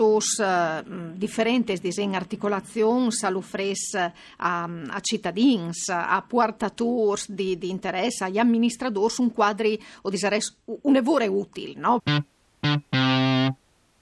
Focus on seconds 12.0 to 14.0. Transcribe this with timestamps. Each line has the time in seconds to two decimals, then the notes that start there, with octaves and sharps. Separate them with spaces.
12.07 D3
12.64 D3
12.94 C3